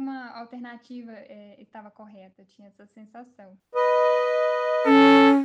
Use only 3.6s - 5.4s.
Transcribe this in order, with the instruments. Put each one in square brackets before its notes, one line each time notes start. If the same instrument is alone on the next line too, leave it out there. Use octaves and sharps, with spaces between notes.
[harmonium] B4 D#5
[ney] C#4 [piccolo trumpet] A4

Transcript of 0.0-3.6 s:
uma alternativa é, estava correta. Tinha essa sensação